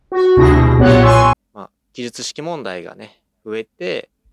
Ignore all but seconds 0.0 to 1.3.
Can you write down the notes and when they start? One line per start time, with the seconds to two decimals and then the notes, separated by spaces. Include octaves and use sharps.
0.12 F#4
0.37 D2 C3 D4 E4 G#4 A#6
0.52 B2
0.78 B1 A#2 B3 G4 C#5 F#6
1.03 G#5 C6 C#6 E6